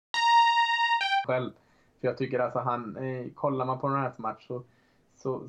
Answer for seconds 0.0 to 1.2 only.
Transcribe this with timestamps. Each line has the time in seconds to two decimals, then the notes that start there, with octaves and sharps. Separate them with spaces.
0.14 A#5
1.01 G5